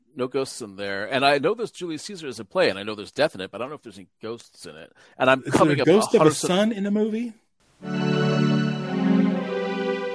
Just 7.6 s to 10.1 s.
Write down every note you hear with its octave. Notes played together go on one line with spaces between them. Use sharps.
D3 F#3 A3 E6 F#6
F#3 G#3 C4
G4 B4